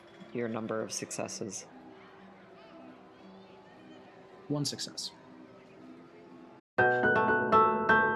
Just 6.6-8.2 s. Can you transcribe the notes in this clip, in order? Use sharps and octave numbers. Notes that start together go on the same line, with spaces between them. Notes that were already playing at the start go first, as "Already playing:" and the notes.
B2 G6
F#6
A3
F#6
A3 E6
A3 G6